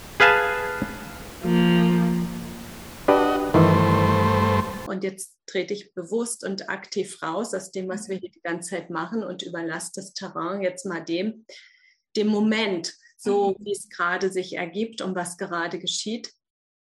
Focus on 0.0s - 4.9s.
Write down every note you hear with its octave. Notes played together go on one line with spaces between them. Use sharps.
G#4 B4 F5 G#5 A5
F3 A#3
D4 F#4 G4 B4 D#5
G2 D#3 E3 A3 C5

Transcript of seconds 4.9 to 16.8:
Und jetzt trete ich bewusst und aktiv raus aus dem, was wir hier die ganze Zeit machen und überlasse das Terrain jetzt mal dem, dem Moment, so mhm. wie es gerade sich ergibt und was gerade geschieht.